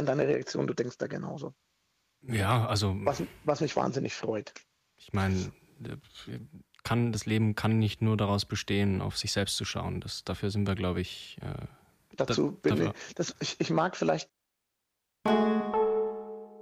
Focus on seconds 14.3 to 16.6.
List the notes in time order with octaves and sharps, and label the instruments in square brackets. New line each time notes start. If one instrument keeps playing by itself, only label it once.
[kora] G#3 F#4 G#4 [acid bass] A3
[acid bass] A4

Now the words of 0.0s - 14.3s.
an deiner Reaktion, du denkst da genauso. Ja, also. Was, was mich wahnsinnig freut. Ich meine, kann, das Leben kann nicht nur daraus bestehen, auf sich selbst zu schauen. Das, dafür sind wir, glaube ich. Äh, Dazu da, bin ich, das, ich, ich, mag vielleicht